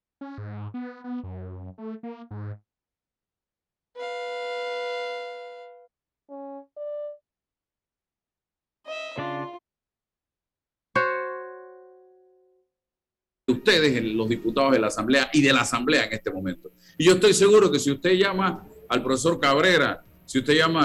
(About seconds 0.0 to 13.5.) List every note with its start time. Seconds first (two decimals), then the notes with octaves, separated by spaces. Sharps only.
0.21 C#4
0.38 G#2
0.74 B3
1.04 B3
1.24 F#2
1.78 A3
2.03 A#3
2.31 G#2
3.96 B4 F5
6.30 C#4
6.77 D5
8.86 D#5 E5
9.18 C#3 D4 F4 D5
10.95 F#4 C5 C#5